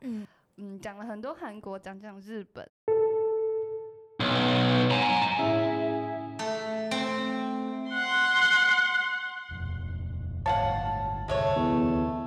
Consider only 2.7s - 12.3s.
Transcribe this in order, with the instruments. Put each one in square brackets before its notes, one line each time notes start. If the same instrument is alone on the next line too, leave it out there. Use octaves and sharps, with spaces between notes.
[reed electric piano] A4
[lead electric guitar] B1
G#5 A#5
[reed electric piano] A2 C#4 [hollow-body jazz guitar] E4 [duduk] G#4 [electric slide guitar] E5
[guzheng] A3
C4
[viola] F#5 C6
[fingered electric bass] D#1 F2
[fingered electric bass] G1 A2 [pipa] C#5 F5 F#5 [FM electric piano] A5
[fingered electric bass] D2 C3 [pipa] G#3 A3 C#5
[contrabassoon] E2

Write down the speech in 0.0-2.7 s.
嗯嗯，讲了很多韩国，讲讲日本。